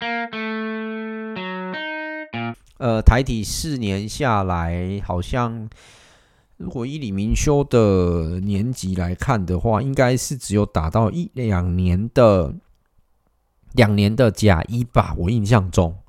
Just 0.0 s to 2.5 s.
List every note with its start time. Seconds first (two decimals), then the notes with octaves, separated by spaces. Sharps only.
0.02 A#3
0.33 A3
1.36 F#3
1.74 D#4
2.34 A#2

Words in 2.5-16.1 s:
呃，台体四年下来，好像如果以李明修的年级来看的话，应该是只有打到一两年的两年的甲一吧，我印象中。